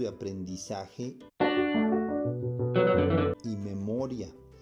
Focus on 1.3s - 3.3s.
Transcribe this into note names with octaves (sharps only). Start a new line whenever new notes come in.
D4 F#4
F#4
A3
F#4
D4
B2
B2
B2
F#3 B3
F#3
F#2 D3
E3 B3
D3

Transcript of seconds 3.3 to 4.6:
y memoria,